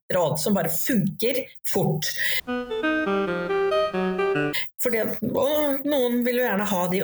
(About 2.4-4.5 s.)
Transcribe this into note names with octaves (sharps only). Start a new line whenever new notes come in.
B3
A4
D#4
G3
F3
G4
D#5
F#3
G4
D3